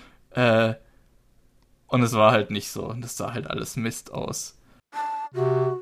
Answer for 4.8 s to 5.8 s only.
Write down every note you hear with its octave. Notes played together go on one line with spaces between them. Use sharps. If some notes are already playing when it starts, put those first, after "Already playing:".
A5
C3 F#4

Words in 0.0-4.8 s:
Äh, und es war halt nicht so. Und es sah halt alles Mist aus.